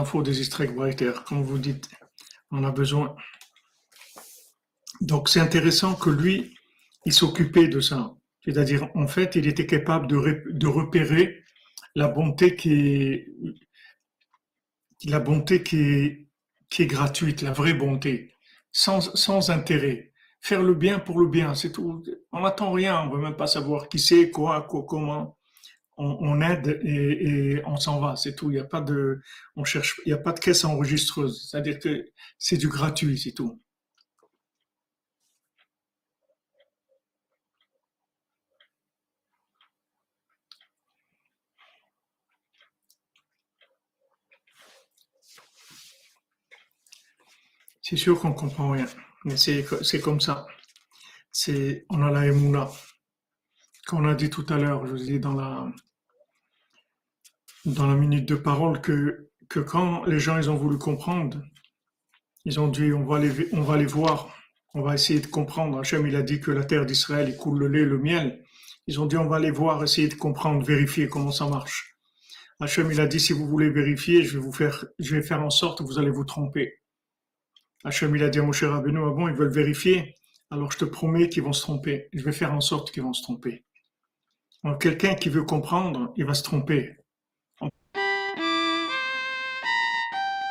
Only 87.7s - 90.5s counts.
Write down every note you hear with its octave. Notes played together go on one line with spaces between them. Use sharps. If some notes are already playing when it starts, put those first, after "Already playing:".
G4 B5
E4 D6
C5
A#5 B5
G5